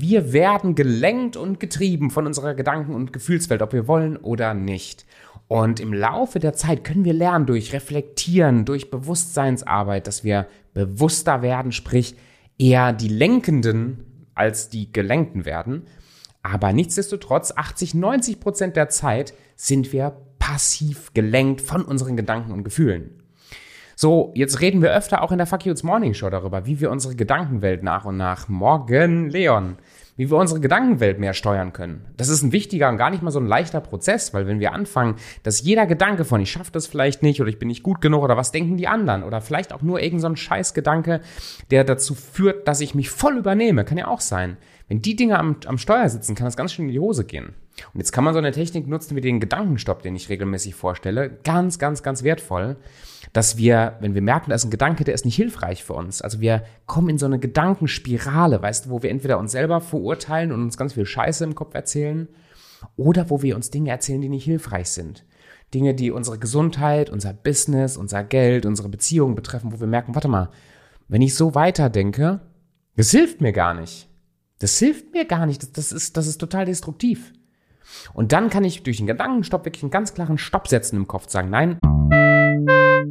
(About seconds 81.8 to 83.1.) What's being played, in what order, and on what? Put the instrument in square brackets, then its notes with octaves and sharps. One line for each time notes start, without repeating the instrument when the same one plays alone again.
[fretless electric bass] D2
[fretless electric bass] D3 [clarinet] E5
[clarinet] C5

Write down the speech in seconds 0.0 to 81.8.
wir werden gelenkt und getrieben von unserer Gedanken- und Gefühlswelt, ob wir wollen oder nicht. Und im Laufe der Zeit können wir lernen durch Reflektieren, durch Bewusstseinsarbeit, dass wir bewusster werden, sprich eher die Lenkenden als die Gelenkten werden. Aber nichtsdestotrotz, 80, 90 Prozent der Zeit sind wir passiv gelenkt von unseren Gedanken und Gefühlen. So, jetzt reden wir öfter auch in der Fuck You It's Morning Show darüber, wie wir unsere Gedankenwelt nach und nach morgen, Leon, wie wir unsere Gedankenwelt mehr steuern können. Das ist ein wichtiger und gar nicht mal so ein leichter Prozess, weil wenn wir anfangen, dass jeder Gedanke von ich schaffe das vielleicht nicht oder ich bin nicht gut genug oder was denken die anderen oder vielleicht auch nur irgendein so Scheißgedanke, der dazu führt, dass ich mich voll übernehme, kann ja auch sein. Wenn die Dinge am, am Steuer sitzen, kann das ganz schön in die Hose gehen. Und jetzt kann man so eine Technik nutzen wie den Gedankenstopp, den ich regelmäßig vorstelle. Ganz, ganz, ganz wertvoll dass wir, wenn wir merken, da ist ein Gedanke, der ist nicht hilfreich für uns. Also wir kommen in so eine Gedankenspirale, weißt du, wo wir entweder uns selber verurteilen und uns ganz viel Scheiße im Kopf erzählen oder wo wir uns Dinge erzählen, die nicht hilfreich sind. Dinge, die unsere Gesundheit, unser Business, unser Geld, unsere Beziehungen betreffen, wo wir merken, warte mal, wenn ich so weiterdenke, das hilft mir gar nicht. Das hilft mir gar nicht. Das, das, ist, das ist total destruktiv. Und dann kann ich durch den Gedankenstopp wirklich einen ganz klaren Stopp setzen im Kopf, sagen, nein,